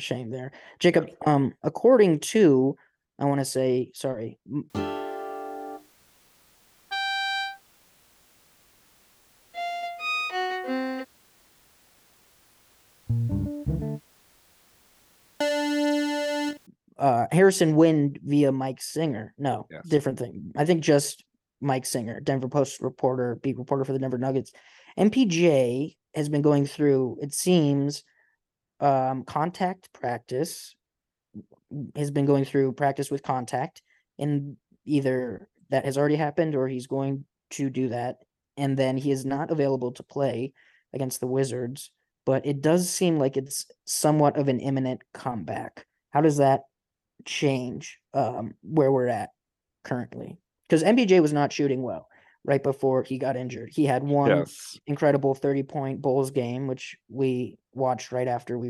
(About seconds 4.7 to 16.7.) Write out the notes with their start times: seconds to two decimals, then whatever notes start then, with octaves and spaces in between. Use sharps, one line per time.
4.75 D4 F4 G4 A4 E5
6.92 G5
9.55 F5
10.01 D#6
10.32 F#4
10.65 C4
13.10 A#2
13.29 C#2 G2 D4
13.46 D4
13.66 C#2 D#3 E3
13.78 D3 A3
15.40 D4